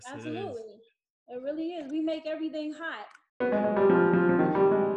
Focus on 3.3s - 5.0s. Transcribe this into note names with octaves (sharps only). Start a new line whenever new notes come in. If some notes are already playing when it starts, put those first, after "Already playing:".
B3
G#3
G#3
G3
F3
F3
F3
D#3
G3
G#3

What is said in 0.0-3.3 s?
Absolutely. It, really is. We make everything hot.